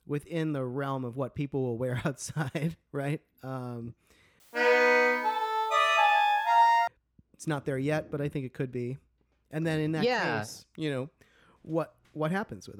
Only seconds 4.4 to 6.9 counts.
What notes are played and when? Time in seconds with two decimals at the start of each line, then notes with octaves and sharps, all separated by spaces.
4.56 B3 D#4
5.24 A4
5.71 D5 E5 D#6
5.97 G#5 A5
6.46 F5 A#5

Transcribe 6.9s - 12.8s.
it's not there yet, but I think it could be. And then in that Yeah. case, you know, what what happens with